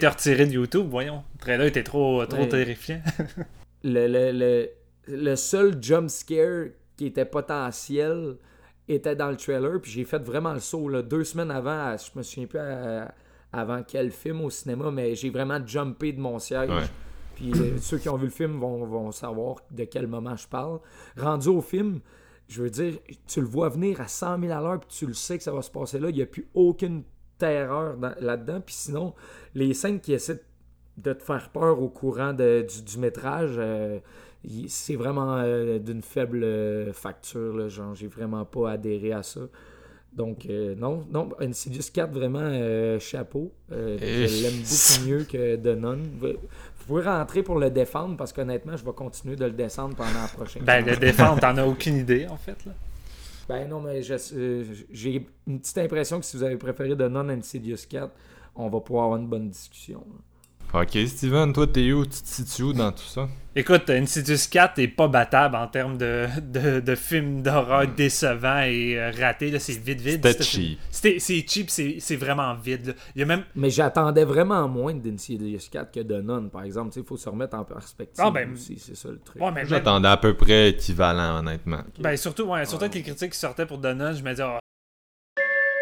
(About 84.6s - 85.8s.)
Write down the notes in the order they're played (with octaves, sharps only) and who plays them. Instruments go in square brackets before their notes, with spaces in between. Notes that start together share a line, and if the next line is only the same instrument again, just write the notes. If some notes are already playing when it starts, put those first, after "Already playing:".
[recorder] C#5 [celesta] A6 C7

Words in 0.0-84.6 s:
été retiré de YouTube, voyons. Le trailer était trop, trop Ouais. terrifiant. le, le, le, le seul jump scare qui était potentiel était dans le trailer. Puis j'ai fait vraiment le saut là, deux semaines avant. à- je me souviens plus à- avant quel film au cinéma, mais j'ai vraiment jumpé de mon siège. Ouais. Puis euh, ceux qui ont vu le film vont, vont savoir de quel moment je parle. Rendu au film, je veux dire, tu le vois venir à 100 000 à l'heure, puis tu le sais que ça va se passer là. Il n'y a plus aucune terreur dans- là-dedans. Puis sinon, les scènes qui essaient de te faire peur au courant de- du, du métrage, euh, c'est vraiment euh, d'une faible euh, facture. Là, genre, j'ai vraiment pas adhéré à ça. Donc, euh, non, non, Insidious 4, vraiment, chapeau. Je l'aime beaucoup mieux que The Nun. Pouvez rentrer pour le défendre parce qu'honnêtement, je vais continuer de le descendre pendant la prochaine. Ben, le défendre, t'en as aucune idée, en fait. Là. Ben non, mais euh, j'ai une petite impression que si vous avez préféré The Nun Insidious 4, on va pouvoir avoir une bonne discussion. là. Ok, Steven, toi, t'es où? Tu te situes où dans tout ça? Écoute, Insidious 4 est pas battable en termes de, de, de film d'horreur décevant et euh, raté. là. C'est vite, vite. C'était ce film. cheap. C'était- C'est cheap, c'est c'est vraiment vide. là. Il y a même. Mais j'attendais vraiment moins d'Insidious 4 que de Nun, par exemple. Il faut se remettre en perspective Ah, ben, aussi, c'est ça le truc. Ouais, mais même- J'attendais à peu près équivalent, honnêtement. Ben surtout, ouais, surtout avec les critiques qui sortaient pour Donut, je me disais, oh,